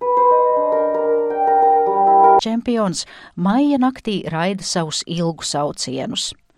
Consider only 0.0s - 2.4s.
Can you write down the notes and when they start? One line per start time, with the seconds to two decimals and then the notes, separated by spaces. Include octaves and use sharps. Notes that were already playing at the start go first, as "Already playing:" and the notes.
0.01 B4
0.17 C5
0.31 D#5
0.56 D4
0.72 A#4
0.94 A#4
1.30 G5
1.47 A#4
1.62 A#4
1.86 G3
2.07 E4
2.24 A#4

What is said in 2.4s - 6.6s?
čempions, maija naktī raida savus ilgu saucienus.